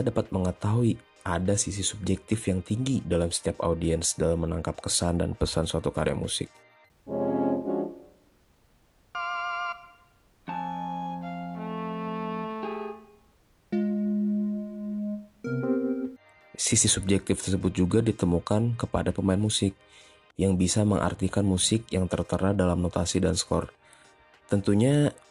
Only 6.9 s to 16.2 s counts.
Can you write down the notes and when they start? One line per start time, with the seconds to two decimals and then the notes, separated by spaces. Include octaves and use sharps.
7.09 F2 C3 G#3 C#4
7.63 F3 G#3 C#4 D4 F#4
9.15 F5 C6 D6 F6
10.48 F2 G#5 A5
11.23 F5
11.57 A3
12.63 G4 G#4
13.72 G#3 F4
15.44 C3 B3 A#4
15.63 B3 C4 G4